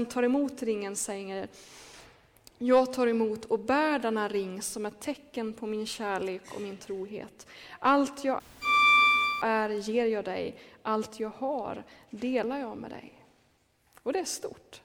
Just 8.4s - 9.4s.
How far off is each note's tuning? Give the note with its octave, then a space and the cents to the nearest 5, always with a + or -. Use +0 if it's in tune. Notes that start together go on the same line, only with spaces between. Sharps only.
D6 +0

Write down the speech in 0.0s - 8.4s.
tar emot ringen säger jag tar emot och bär denna ring som ett tecken på min kärlek och min trohet. Allt jag